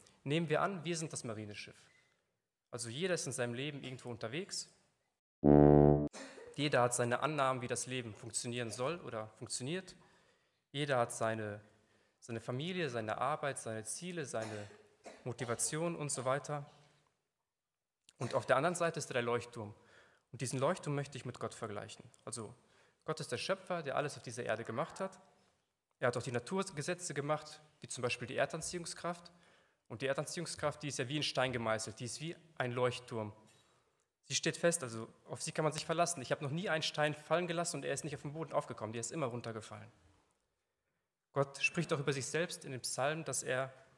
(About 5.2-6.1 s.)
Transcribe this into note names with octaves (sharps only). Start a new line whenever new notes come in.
D2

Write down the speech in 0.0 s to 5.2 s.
Nehmen wir an, wir sind das Marineschiff. Also jeder ist in seinem Leben irgendwo unterwegs.